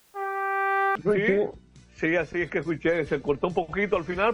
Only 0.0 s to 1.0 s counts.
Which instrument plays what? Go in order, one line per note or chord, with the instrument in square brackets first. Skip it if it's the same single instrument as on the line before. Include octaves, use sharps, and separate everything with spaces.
[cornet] G4